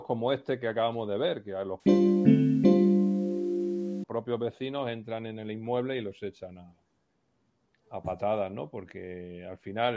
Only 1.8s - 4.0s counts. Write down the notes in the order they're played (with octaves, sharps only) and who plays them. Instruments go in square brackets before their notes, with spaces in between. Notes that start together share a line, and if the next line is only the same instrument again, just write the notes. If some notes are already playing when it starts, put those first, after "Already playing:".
[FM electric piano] G3 D4 F4 C5
D3 A3 C4
G3 D4 F4 C5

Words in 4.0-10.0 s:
propios vecinos entran en el inmueble y los echan a, a patadas, ¿no? Porque al final